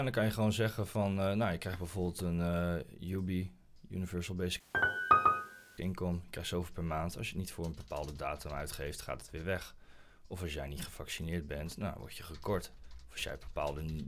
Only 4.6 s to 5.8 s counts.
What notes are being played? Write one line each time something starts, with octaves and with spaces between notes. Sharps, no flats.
G6
F#6
D#6
D#6